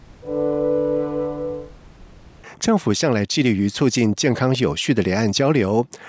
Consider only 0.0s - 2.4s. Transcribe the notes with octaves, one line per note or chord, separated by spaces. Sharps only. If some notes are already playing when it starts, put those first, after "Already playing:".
D3 B4